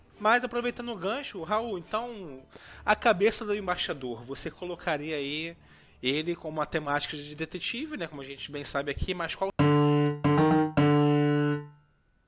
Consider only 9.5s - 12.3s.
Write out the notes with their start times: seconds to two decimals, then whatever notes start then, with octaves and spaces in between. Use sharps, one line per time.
9.59 D3
10.24 D3
10.38 D#3
10.51 D#3
10.77 D3